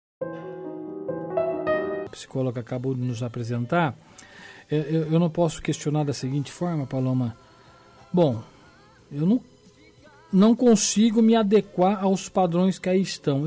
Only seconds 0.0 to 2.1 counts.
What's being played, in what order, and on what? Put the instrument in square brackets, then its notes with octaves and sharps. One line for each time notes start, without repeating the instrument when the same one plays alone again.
[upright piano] E3 [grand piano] C5
[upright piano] F#4
D#4
G3
[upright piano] E3 [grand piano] C5
[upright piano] F#4
[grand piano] E5
[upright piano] D#4
[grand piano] D#5
[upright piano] G3